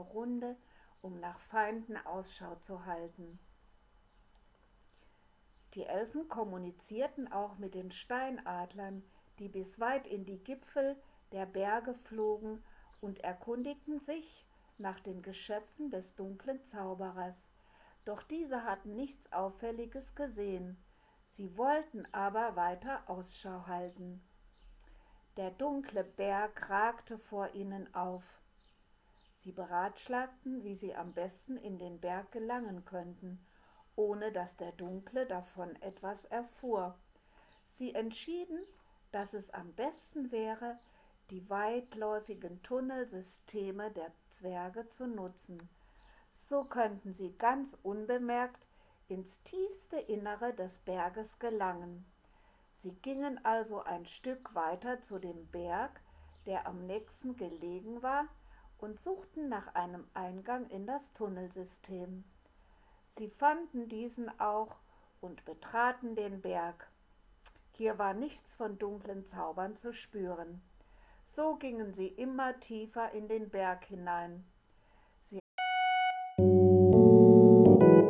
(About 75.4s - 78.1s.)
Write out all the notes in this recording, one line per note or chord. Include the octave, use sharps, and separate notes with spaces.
F#5
G2 F#3
A#2 F#3 A3
G#2 D3 F#3 G3 A#3
E3 F#3 G#3 B4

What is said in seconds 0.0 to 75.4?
Runde, um nach Feinden Ausschau zu halten. Die Elfen kommunizierten auch mit den Steinadlern, die bis weit in die Gipfel der Berge flogen und erkundigten sich nach den Geschöpfen des dunklen Zauberers. Doch diese hatten nichts Auffälliges gesehen. Sie wollten aber weiter Ausschau halten. Der dunkle Berg ragte vor ihnen auf. Sie beratschlagten, wie sie am besten in den Berg gelangen könnten, ohne dass der Dunkle davon etwas erfuhr. Sie entschieden, dass es am besten wäre, die weitläufigen Tunnelsysteme der Zwerge zu nutzen. So könnten sie ganz unbemerkt ins tiefste Innere des Berges gelangen. Sie gingen also ein Stück weiter zu dem Berg, der am nächsten gelegen war, und suchten nach einem Eingang in das Tunnelsystem. Sie fanden diesen auch und betraten den Berg. Hier war nichts von dunklen Zaubern zu spüren. So gingen sie immer tiefer in den Berg hinein. Sie